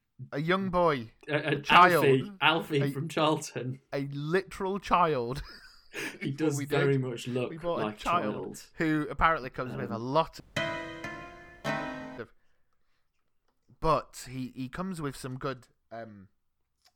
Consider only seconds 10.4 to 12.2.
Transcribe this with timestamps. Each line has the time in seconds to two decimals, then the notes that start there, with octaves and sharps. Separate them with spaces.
10.56 E4 B4 C5 D#5
11.04 F4
11.65 A3 C4 D#4 B4